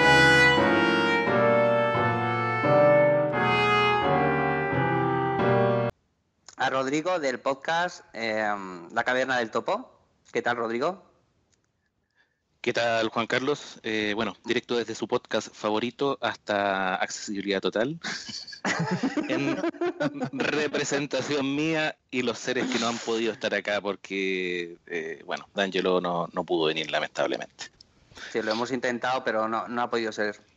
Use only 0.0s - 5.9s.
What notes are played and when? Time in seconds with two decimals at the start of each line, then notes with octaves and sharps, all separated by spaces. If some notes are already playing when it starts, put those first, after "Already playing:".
Already playing: D2 C#3 E3 G#3 B4
0.57 G#2 F3 A3 C#4 E4 A#4
1.26 B2 G3 A#3 D4 A4
1.94 A#2 F#3 B3
2.63 C3 D#3 G3 B3 D4
3.32 E2 B2 F#3 A3 G#4
4.01 D#2 D3 F#3 A#3 C#4 G4
4.70 F2 C3 E3
5.39 B2 G3 A#3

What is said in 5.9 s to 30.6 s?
a Rodrigo del podcast eh, La Caverna del Topo. ¿Qué tal, Rodrigo? ¿Qué tal, Juan Carlos? Eh, bueno, directo desde su podcast favorito hasta Accesibilidad Total. en representación mía y los seres que no han podido estar acá porque, eh, bueno, D'Angelo no, no pudo venir, lamentablemente. Sí, lo hemos intentado, pero no, no ha podido ser.